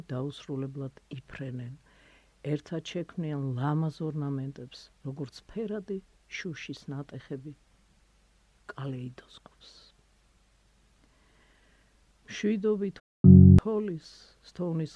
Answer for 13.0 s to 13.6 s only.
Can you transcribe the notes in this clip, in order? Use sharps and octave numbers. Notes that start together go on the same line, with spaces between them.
F#2 C#3 F#3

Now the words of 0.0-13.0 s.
დაუსრულებლად იფრენენ. ერთად შექმნიან ლამაზ ორნამენტებს, როგორც ფერადი შუშის ნატეხები კალეიდოსკოპს. შვიდობით